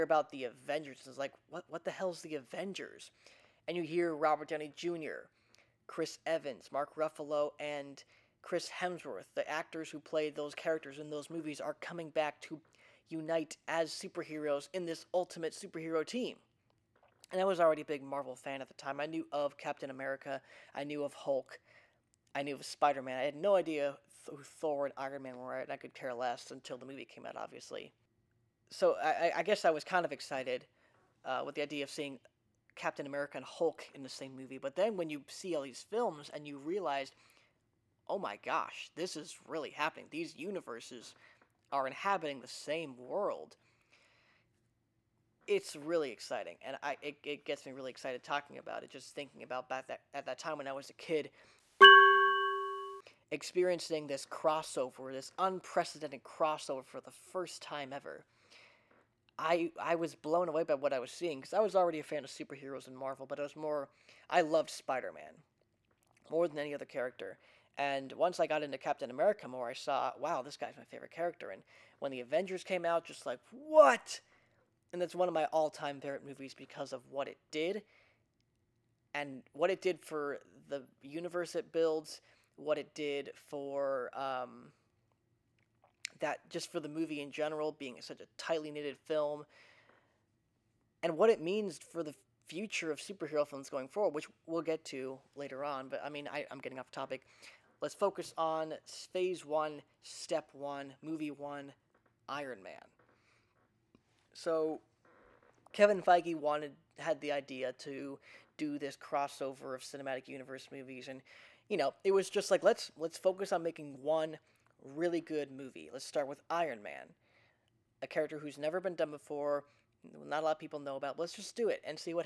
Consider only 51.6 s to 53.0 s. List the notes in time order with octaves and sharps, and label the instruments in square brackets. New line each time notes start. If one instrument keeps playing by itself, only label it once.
[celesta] G4 C#6 G6 G#6 F#7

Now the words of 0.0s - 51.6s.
about the Avengers. And it's like, what what the hell's the Avengers? And you hear Robert Downey Jr., Chris Evans, Mark Ruffalo, and Chris Hemsworth, the actors who played those characters in those movies, are coming back to unite as superheroes in this ultimate superhero team. And I was already a big Marvel fan at the time. I knew of Captain America, I knew of Hulk, I knew of Spider Man. I had no idea who Thor and Iron Man were, and I could care less until the movie came out, obviously. So I, I guess I was kind of excited uh, with the idea of seeing Captain America and Hulk in the same movie. But then when you see all these films and you realize oh my gosh, this is really happening. These universes are inhabiting the same world. It's really exciting, and I it, it gets me really excited talking about it. Just thinking about back that at that time when I was a kid,